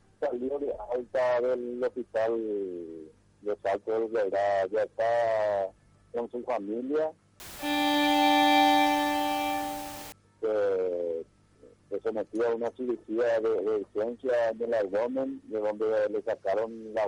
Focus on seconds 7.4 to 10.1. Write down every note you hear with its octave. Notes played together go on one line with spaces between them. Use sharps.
D4 G5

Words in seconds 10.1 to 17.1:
se, sometió a una cirugía de, de urgencia en el abdomen, de donde le sacaron la